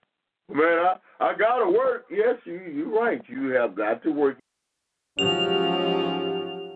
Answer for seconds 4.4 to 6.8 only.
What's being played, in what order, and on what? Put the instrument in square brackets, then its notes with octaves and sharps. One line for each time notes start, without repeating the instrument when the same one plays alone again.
[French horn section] G#2 C#4 [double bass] F3 F#3 [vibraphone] G4 [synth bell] F7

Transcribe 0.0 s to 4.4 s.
Man, I, I gotta work. Yes, you you're right. You have got to work.